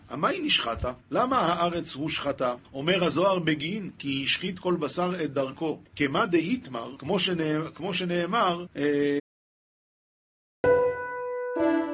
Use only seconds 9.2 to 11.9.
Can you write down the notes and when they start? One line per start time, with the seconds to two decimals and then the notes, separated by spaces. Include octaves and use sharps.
10.64 B4
11.57 D4 E4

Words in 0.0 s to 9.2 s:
המה היא נשחתה? למה הארץ הושחתה? אומר הזוהר בגין, כי השחית כל בשר את דרכו. כמה דאיתמר, כמו, שנאמר, כמו שנאמר, אה,